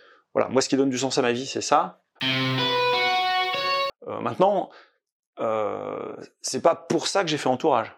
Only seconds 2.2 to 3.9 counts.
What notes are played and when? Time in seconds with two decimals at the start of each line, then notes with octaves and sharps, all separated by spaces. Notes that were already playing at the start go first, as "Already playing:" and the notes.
2.22 C3
2.59 B4
2.93 F#4
3.54 C#5